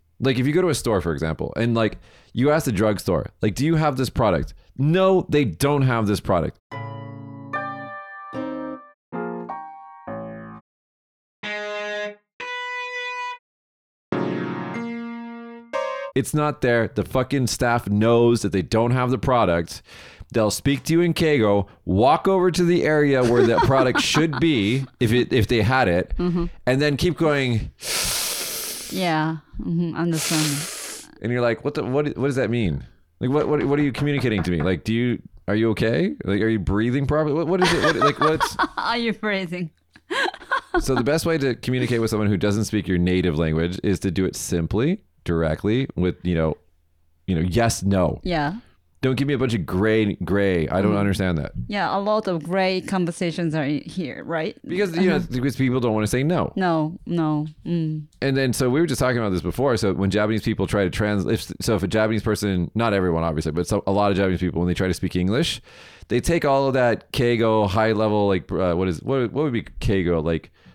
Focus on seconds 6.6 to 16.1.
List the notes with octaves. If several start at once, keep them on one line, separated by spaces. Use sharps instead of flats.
A2 C#3 B5
D5 G5
D#2 C4 D#4
F3 A#3 F4 G#4
G5 A#5 C#6
A1
G#3
B4
A#2 C#3 F3 F#3 A3 D#4
A#3 C7
C5 C#5 D#5 A#5 C6 D6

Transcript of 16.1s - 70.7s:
It's not there. The fucking staff knows that they don't have the product. They'll speak to you in Keigo, walk over to the area where that product should be if it if they had it, Mm-hmm. and then keep going. Yeah, hmm understand. And you're like, what the what what does that mean? Like what what what are you communicating to me? Like, do you are you okay? Like, are you breathing properly? What what is it? What, like what's Are you phrasing? so the best way to communicate with someone who doesn't speak your native language is to do it simply, directly, with you know, you know, yes, no. Yeah. Don't give me a bunch of gray, gray. I don't Mm-hmm. understand that Yeah, a lot of gray conversations are here, right? because you know because people don't want to say no. No, no. Mm. And then so we were just talking about this before. So when Japanese people try to translate, so if a Japanese person, not everyone obviously, but so, a lot of Japanese people when they try to speak English, they take all of that Keigo high level like uh, what is what what would be Keigo like